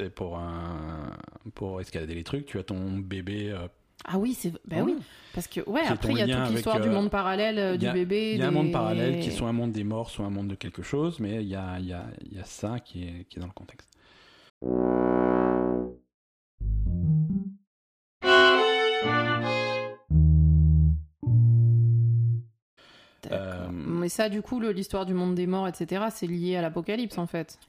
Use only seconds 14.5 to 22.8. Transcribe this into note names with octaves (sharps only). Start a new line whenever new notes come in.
B1
G#1
F2
D#3
G3
C4 F#4 E5 C6
A4 F#5
A#2 D4
G#4 C5
D#2
A#2 D4